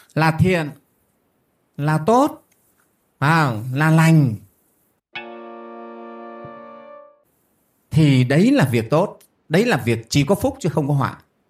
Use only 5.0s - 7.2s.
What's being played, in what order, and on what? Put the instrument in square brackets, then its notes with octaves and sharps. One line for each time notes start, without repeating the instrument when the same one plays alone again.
[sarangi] A#3 [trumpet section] D4 C#5 D5 [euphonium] F4 [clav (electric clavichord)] F#5 G#5 A5